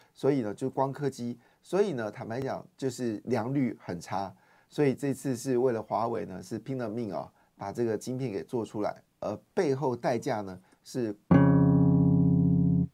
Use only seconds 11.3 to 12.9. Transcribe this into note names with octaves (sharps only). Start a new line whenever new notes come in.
F2 C#3